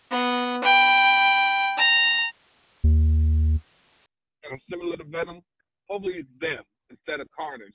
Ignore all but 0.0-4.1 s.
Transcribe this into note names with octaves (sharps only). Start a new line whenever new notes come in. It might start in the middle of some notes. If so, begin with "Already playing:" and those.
B3
G5 B5
A#5
D#2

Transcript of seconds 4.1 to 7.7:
that are similar to Venom. Hopefully it's them instead of Carnage.